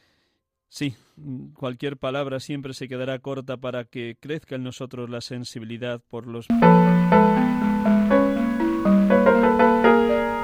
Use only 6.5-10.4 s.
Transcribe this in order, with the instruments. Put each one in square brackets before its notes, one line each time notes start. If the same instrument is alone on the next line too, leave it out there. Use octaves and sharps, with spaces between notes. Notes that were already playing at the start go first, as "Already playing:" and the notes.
Already playing: [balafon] A#3
[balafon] F3 [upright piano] A4 B4
[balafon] F3
[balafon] G#3 [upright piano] A4 B4
[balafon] B3
G#3
G#3
[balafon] C#4 [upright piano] B4 C#5
[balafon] A#3
E4
G3
[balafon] A#3 [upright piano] B4 C#5
[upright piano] A#4 C5
[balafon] A#3
[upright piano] A4 B4
[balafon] A#3 [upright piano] A4 B4
[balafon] A#3 [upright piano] G#4 A#4
[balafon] D5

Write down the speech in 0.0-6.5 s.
Sí, cualquier palabra siempre se quedará corta para que crezca en nosotros la sensibilidad por los